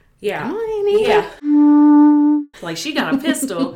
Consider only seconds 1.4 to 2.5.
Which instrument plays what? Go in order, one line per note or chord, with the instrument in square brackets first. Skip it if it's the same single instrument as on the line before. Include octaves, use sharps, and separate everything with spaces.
[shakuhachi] D4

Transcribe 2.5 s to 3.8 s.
Like she got a pistol.